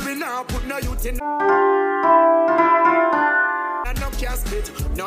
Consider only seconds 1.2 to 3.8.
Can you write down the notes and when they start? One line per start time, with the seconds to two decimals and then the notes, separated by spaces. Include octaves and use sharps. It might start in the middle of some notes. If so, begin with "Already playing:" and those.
Already playing: D4
1.40 G4
1.49 F4
2.03 E4
2.48 F4
2.58 E4
2.85 F4
3.12 D4